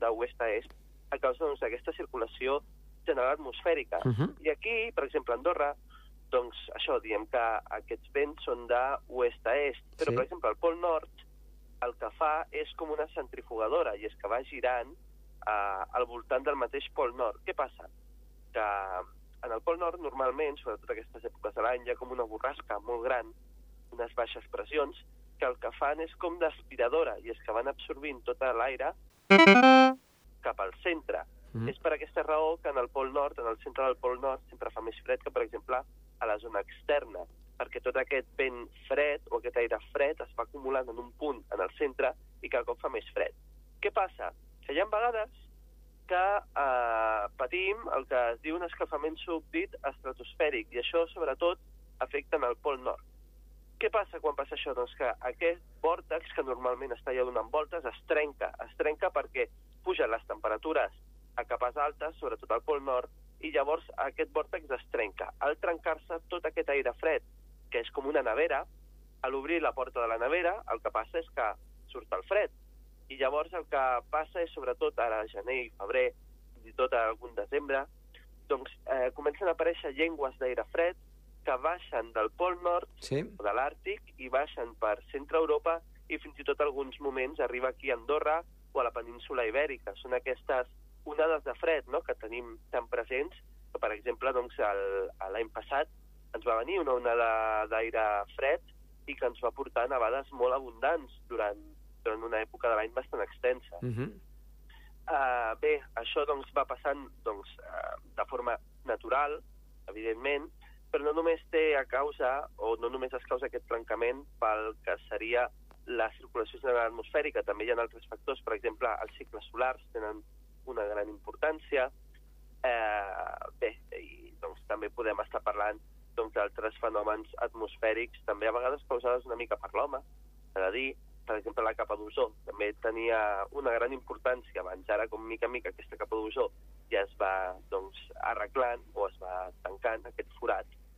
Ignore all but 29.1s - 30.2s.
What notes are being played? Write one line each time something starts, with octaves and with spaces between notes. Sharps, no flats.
G3
E4
G3
B3
C4